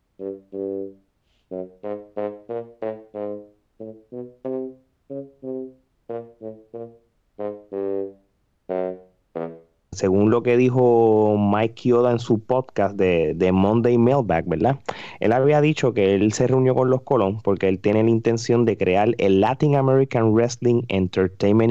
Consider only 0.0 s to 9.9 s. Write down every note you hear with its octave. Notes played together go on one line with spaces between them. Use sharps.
G2
G2
F#2
G#2
G#2
A#2
A2
G#2
A2
B2
C3
C#3
C3
A#2
A2
A#2
G#2
G2
F#2
E2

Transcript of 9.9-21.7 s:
según lo que dijo Mike Kyoda en su podcast de, de, Monday Mailbag, ¿verdad? Él había dicho que él se reunió con los Colón porque él tiene la intención de crear el Latin American Wrestling Entertainment